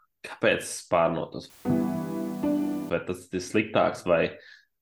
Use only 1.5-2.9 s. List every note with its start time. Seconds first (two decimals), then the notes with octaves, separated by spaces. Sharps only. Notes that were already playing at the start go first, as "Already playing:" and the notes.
1.65 G2 E3 B3
2.43 D4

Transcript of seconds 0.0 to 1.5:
Kāpēc spārnotos?